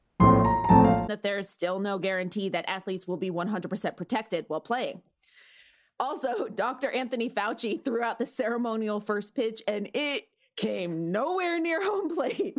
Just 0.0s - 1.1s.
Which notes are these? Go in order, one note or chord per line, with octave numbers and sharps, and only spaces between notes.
A#1 A2 A3 C4 C6
A#5
A#5
A#1 A2 A3 C4 A5
F5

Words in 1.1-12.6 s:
that there is still no guarantee that athletes will be 100% protected while playing. Also, Dr. Anthony Fauci threw out the ceremonial first pitch and it came nowhere near home plate.